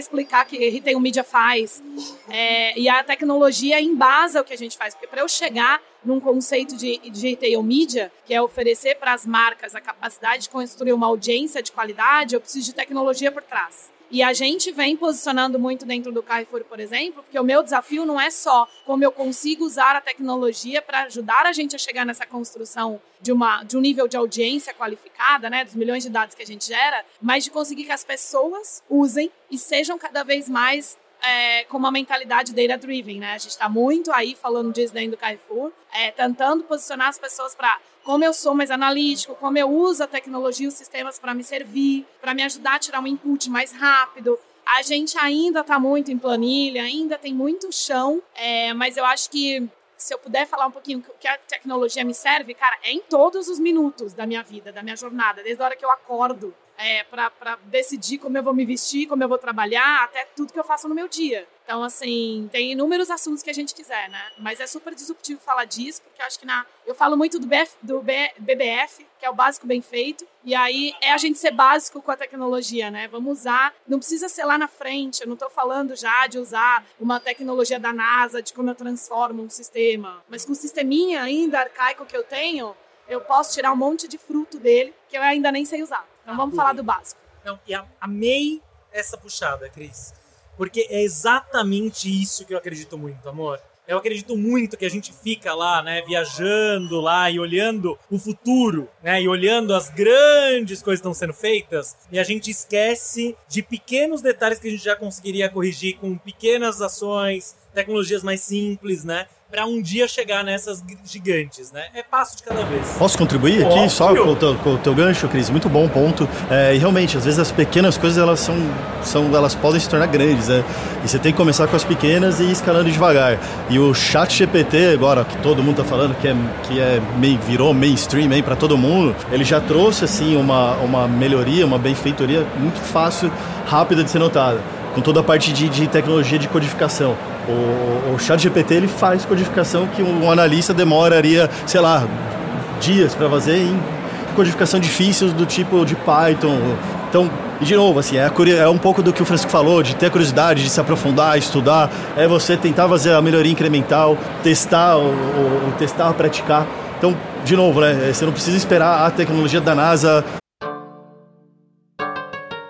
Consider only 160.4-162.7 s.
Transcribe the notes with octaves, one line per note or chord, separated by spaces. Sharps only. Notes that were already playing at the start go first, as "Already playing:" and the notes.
D3 F3 A3 D5
D3 G3 C#5
C5
C#5
A#4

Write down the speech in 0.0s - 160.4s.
explicar que Retail Media faz. É, e a tecnologia embasa o que a gente faz. Porque para eu chegar num conceito de, de retail media, que é oferecer para as marcas a capacidade de construir uma audiência de qualidade, eu preciso de tecnologia por trás. E a gente vem posicionando muito dentro do Carrefour, por exemplo, porque o meu desafio não é só como eu consigo usar a tecnologia para ajudar a gente a chegar nessa construção de, uma, de um nível de audiência qualificada, né, dos milhões de dados que a gente gera, mas de conseguir que as pessoas usem e sejam cada vez mais é, com uma mentalidade data-driven, né? A gente está muito aí falando disso dentro do Carrefour, é, tentando posicionar as pessoas para como eu sou mais analítico, como eu uso a tecnologia e os sistemas para me servir, para me ajudar a tirar um input mais rápido. A gente ainda está muito em planilha, ainda tem muito chão, é, mas eu acho que se eu puder falar um pouquinho o que a tecnologia me serve, cara, é em todos os minutos da minha vida, da minha jornada, desde a hora que eu acordo é, para decidir como eu vou me vestir, como eu vou trabalhar, até tudo que eu faço no meu dia. Então, assim, tem inúmeros assuntos que a gente quiser, né? Mas é super disruptivo falar disso, porque eu acho que na. Eu falo muito do, BF, do BBF, que é o básico bem feito, e aí é a gente ser básico com a tecnologia, né? Vamos usar. Não precisa ser lá na frente, eu não estou falando já de usar uma tecnologia da NASA, de como eu transformo um sistema. Mas com o sisteminha ainda arcaico que eu tenho, eu posso tirar um monte de fruto dele que eu ainda nem sei usar. Então vamos falar do básico. Não, e amei essa puxada, Cris. Porque é exatamente isso que eu acredito muito, amor. Eu acredito muito que a gente fica lá, né, viajando lá e olhando o futuro, né, e olhando as grandes coisas que estão sendo feitas, e a gente esquece de pequenos detalhes que a gente já conseguiria corrigir com pequenas ações, tecnologias mais simples, né? Para um dia chegar nessas gigantes, né? É passo de cada vez. Posso contribuir aqui Óbvio. só com o, teu, com o teu gancho, Cris? Muito bom ponto. É, e realmente, às vezes as pequenas coisas elas são, são, elas podem se tornar grandes, né? E você tem que começar com as pequenas e ir escalando devagar. E o Chat GPT agora que todo mundo está falando que é que é meio, virou mainstream aí para todo mundo, ele já trouxe assim uma uma melhoria, uma benfeitoria muito fácil, rápida de ser notada com toda a parte de, de tecnologia de codificação. O, o chat GPT ele faz codificação que um analista demoraria, sei lá, dias para fazer em codificação difícil do tipo de Python. Então, e de novo, assim, é, é, um pouco do que o Francisco falou, de ter curiosidade, de se aprofundar, estudar, é você tentar fazer a melhoria incremental, testar, ou testar, praticar. Então, de novo, né, você não precisa esperar a tecnologia da NASA